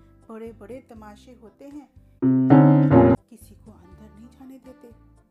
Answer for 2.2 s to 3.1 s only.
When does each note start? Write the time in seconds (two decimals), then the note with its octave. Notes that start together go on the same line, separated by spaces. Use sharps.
2.22 C3
2.50 D3 C4 C#4 D#4
2.90 F1 F2 A#2 C#4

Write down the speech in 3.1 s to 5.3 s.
किसी को अंदर नहीं जाने देते।